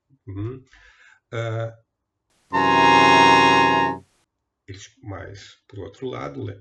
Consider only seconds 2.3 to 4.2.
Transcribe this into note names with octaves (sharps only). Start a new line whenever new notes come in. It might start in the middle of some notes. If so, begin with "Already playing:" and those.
F#2 C3 E3 G#5 A#5 C6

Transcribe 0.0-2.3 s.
Uhum. Uh,